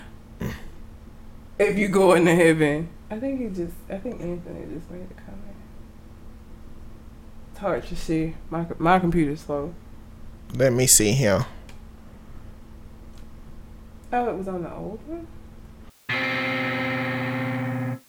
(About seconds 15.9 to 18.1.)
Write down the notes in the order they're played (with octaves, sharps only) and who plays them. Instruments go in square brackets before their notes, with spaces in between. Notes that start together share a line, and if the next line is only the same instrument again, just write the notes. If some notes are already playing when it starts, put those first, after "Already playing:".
[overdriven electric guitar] B2 C4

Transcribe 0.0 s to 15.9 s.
If you go into heaven. I think he just, I think Anthony just made a comment. Hard to see. My, my computer's slow. Let me see here. Oh, it was on the old one?